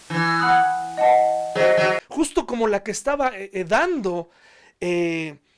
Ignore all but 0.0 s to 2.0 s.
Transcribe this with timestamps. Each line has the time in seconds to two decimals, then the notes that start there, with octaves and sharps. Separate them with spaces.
0.10 E3
0.39 F#5 B5 D#6 F#6
0.98 D#5 F#5 A5
1.55 F#3 G#4 C5 D#5
1.77 F#3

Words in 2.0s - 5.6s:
justo como la que estaba eh, eh, dando eh,